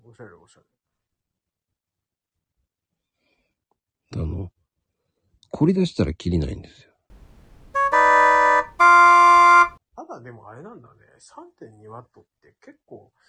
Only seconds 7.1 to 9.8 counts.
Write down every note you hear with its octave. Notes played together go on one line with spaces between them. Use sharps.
C#5
D#4 B4 D5
F4 F5 D6